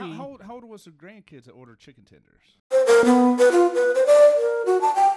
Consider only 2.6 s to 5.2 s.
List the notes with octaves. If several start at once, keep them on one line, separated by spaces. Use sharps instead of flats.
C5
A#4
B3
B4
F4
B4
C5
D5
A#4
F#4
A5
G5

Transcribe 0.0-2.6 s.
How, how, old, how old was the grandkids that ordered chicken tenders?